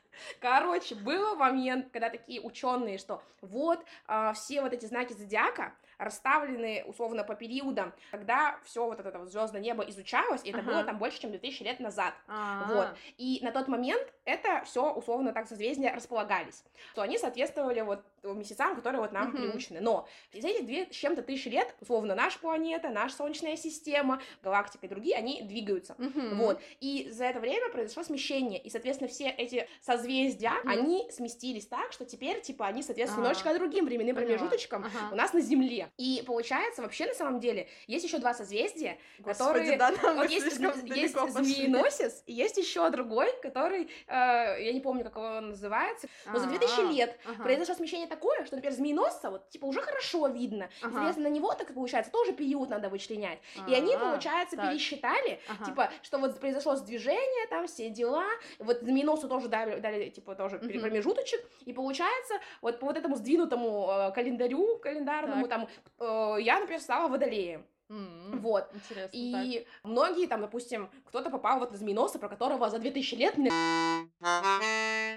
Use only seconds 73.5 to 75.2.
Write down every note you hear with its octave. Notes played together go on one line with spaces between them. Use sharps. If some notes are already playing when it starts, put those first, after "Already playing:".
Already playing: E3
F3
G3
A3